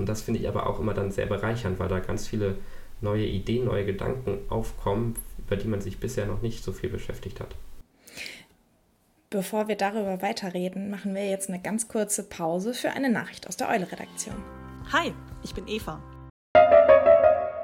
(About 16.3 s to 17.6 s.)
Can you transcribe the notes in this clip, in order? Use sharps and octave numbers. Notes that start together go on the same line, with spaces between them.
D#5 F5
D5 E5
C#5 D#5
D5 E5
D#5 F5